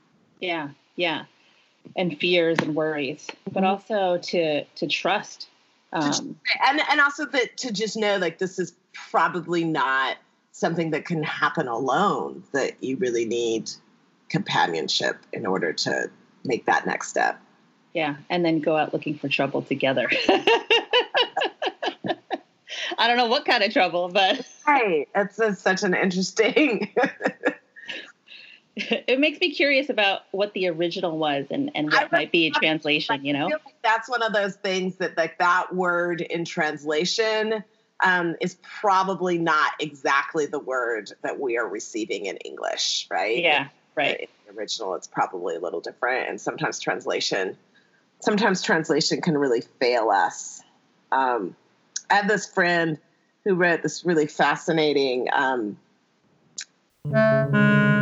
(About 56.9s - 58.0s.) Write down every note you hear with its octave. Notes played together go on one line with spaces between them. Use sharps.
D3
C#3 A3
C#3
D3
C#3 G#3
D3
D#3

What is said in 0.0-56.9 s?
Yeah yeah and fears and worries, but mm-hmm. also to to trust. Um, and and also that to just know like this is probably not something that can happen alone. That you really need companionship in order to make that next step. Yeah, and then go out looking for trouble together. I don't know what kind of trouble, but right. It's a, such an interesting. it makes me curious about what the original was and, and what might be a translation. You know, like that's one of those things that like that word in translation um, is probably not exactly the word that we are receiving in English, right? Yeah, right. In the original, it's probably a little different, and sometimes translation, sometimes translation can really fail us. Um, I had this friend who read this really fascinating um,